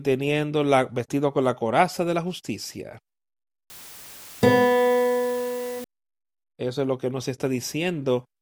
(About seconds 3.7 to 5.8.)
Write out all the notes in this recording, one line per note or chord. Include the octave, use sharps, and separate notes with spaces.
B3